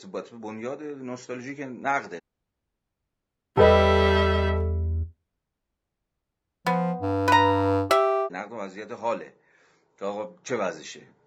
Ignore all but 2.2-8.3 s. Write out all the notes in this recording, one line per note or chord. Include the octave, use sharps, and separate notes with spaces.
E2 G3 G4 A4 B4 D#5 E5
F3 B3
G2
B4 A#5
G4 E5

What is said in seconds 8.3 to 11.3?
نقد وضعیت حاله. که آقا چه وضعشه؟